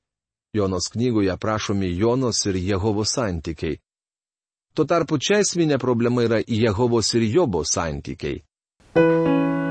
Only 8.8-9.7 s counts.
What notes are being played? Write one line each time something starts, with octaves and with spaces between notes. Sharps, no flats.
E3 B4
C#4